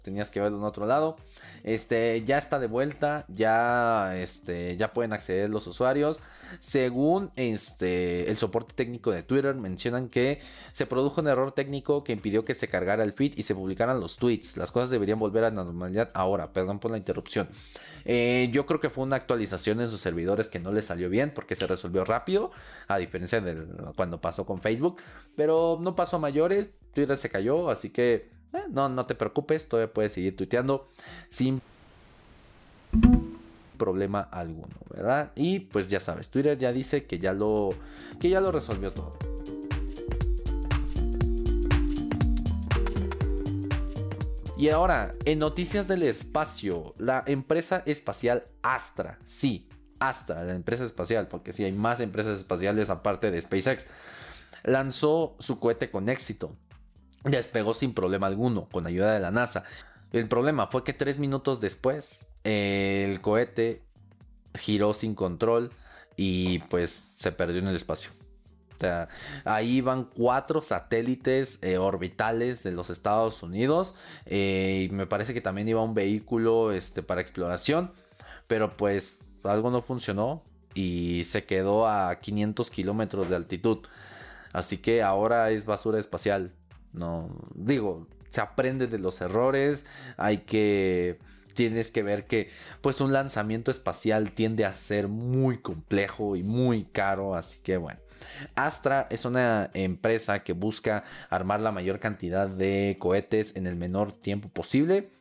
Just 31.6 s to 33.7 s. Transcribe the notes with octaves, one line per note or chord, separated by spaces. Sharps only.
A3
B3
E4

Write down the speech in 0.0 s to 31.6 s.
tenías que verlo en otro lado. Este, ya está de vuelta, ya, este, ya pueden acceder los usuarios. Según este, el soporte técnico de Twitter, mencionan que se produjo un error técnico que impidió que se cargara el feed y se publicaran los tweets. Las cosas deberían volver a la normalidad ahora, perdón por la interrupción. Eh, yo creo que fue una actualización en sus servidores que no le salió bien porque se resolvió rápido, a diferencia de cuando pasó con Facebook. Pero no pasó a mayores, Twitter se cayó, así que eh, no, no te preocupes, todavía puedes seguir tuiteando sin